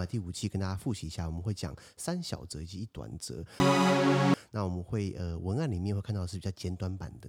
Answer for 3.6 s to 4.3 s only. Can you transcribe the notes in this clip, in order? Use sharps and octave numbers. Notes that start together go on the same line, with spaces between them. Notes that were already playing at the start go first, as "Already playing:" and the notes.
Already playing: C#3 F#3 C#4 B5 D#6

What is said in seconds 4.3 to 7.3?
那我们会呃文案里面会看到的是比较简短版的。